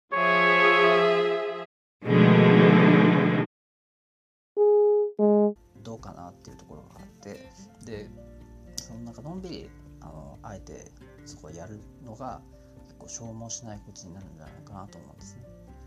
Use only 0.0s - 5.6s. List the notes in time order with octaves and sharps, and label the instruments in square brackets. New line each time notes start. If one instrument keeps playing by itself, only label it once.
[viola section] F3 G#4 E5 [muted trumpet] C#5
[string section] B2 D3 D#3 F3 G#3 A3
[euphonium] G#4
G#3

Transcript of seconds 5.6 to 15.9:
どうかなっていうところがあってでそのなんかのんびりあのあえてそこをやるのが結構消耗しないコツになるんじゃないかなと思うんですね。